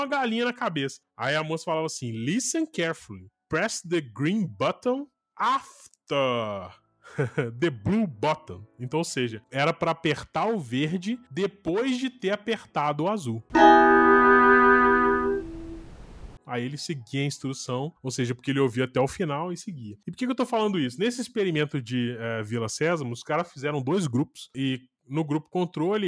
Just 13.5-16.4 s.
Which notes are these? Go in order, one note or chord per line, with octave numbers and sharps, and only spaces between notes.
B3 E4 G4 D#5 G#5 A#5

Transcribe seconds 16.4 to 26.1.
Aí ele seguia a instrução, ou seja, porque ele ouvia até o final e seguia. E por que, eu tô falando isso? Nesse experimento de uh, Vila Sésamo, os caras fizeram dois grupos e no grupo controle,